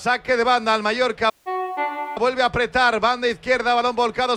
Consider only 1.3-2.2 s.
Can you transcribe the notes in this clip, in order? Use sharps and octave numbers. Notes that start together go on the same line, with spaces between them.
F#4
D4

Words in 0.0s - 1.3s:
Saque de banda al Mallorca.